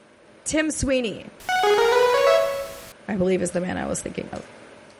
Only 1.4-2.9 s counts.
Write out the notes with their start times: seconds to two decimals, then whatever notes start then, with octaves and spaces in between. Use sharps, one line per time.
1.49 F#5
1.63 G#4
1.78 A#4
1.92 B4
2.14 C#5
2.27 E5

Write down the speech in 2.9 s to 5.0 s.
I believe, is the man I was thinking of.